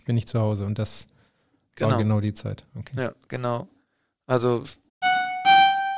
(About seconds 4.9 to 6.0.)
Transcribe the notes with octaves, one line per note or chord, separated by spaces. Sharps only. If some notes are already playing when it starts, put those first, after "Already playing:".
F#5
G5